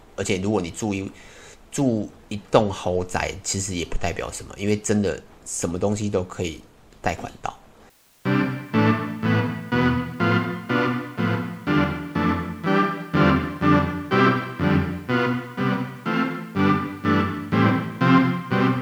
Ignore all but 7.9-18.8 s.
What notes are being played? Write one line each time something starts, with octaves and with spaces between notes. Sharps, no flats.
C3 G3 D4
A2 E3 A3 D4
A2 E3 B3
E2 B2 B3
A2 F3 B3 F4
B2 B3 D4 F4
A2 F3 B3
E2 D3 G3 D4 F4
F2 E3 A3 D4
E3 G3 D4 G4
E2 D3 G3 C4 F4
F2 D3 G3 D4
B2 G3 C4 E4 G4
F2 D3 G3
B2 B3 F4
C3 G3 B3
E3 A3 C4 F4
G2 D3 G3 B3 D4
G2 E3 A3 D4
A2 E3 G3 C4
C3 F3 C4
B2 G3 C4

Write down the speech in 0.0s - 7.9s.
而且如果你住一住一栋豪宅，其实也不代表什么，因为真的什么东西都可以贷款到。